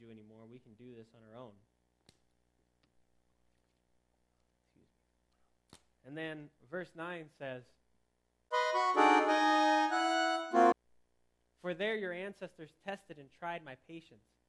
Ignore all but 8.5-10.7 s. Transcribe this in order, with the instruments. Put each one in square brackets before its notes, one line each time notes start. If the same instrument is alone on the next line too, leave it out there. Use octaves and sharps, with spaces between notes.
[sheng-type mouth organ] B4 D#5 B5 C6
F#4 B5 C#6
D4 D#4 F#4 G#4 A4 D5
D#4 D#5 G#5
E4 F#5 F#6
A#3 C4 F4 F#4